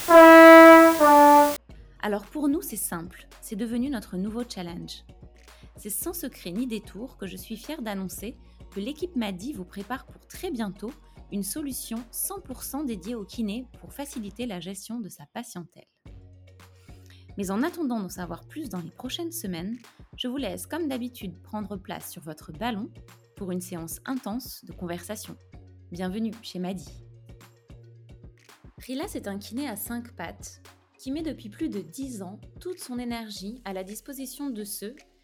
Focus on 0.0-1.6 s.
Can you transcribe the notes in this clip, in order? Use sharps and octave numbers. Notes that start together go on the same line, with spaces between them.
E4
D4